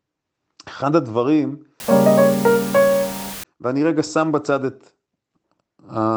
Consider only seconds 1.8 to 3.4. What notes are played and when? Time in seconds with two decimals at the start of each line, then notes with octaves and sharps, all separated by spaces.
1.88 C#3 G3 A#3 C#5
2.06 D#5
2.18 C#5
2.45 A#4
2.74 C#5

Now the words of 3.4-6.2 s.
ואני רגע שם בצד את uh,